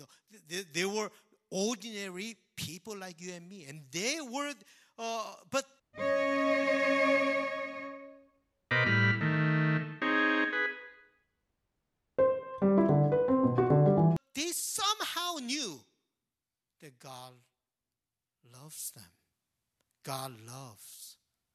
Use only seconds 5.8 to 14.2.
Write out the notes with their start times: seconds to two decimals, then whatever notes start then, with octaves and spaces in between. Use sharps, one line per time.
5.97 C#4 C#5 D#5
8.71 B2 A#4 C5 D#5 B5 D6
8.86 A2 G3 B5 F6
9.21 D#3 A3
10.02 C4 D#4 G#4 C#5
10.53 G#4 B4
12.19 C5
12.62 G3
12.78 E4
12.89 D3
13.12 B4
13.28 C4
13.43 B2
13.58 F#4
13.70 D3
13.86 G3
13.97 E3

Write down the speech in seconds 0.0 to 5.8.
No, they, they, were ordinary people like you and me. And they were, uh, but